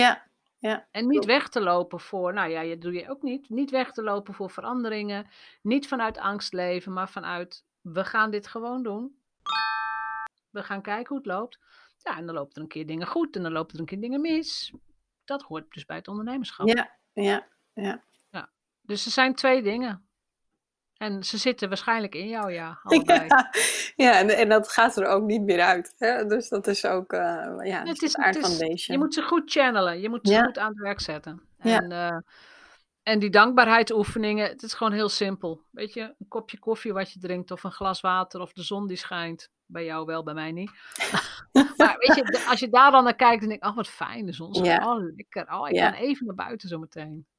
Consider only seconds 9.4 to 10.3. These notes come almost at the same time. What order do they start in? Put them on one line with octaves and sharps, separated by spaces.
D6 E6 A5 G6 A6